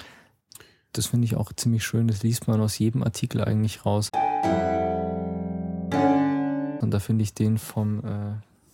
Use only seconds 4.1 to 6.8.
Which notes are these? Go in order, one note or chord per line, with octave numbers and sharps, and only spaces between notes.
D3 G5 G#5
F2 G3 E4 F#5
D3 C#4 D4 F#5